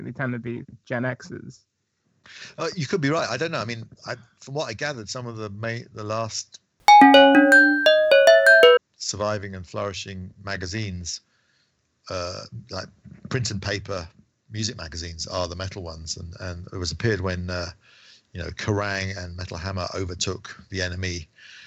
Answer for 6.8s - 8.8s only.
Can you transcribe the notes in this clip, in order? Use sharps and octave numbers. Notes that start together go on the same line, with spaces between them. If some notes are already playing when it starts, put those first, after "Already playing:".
G#5
C#4
C#5
D4
G6
D#5
C#5
E5
G6
B4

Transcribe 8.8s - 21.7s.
surviving and flourishing magazines, uh, like print and paper music magazines, are the metal ones. And and there was a period when, uh, you know, Kerrang and Metal Hammer overtook the NME.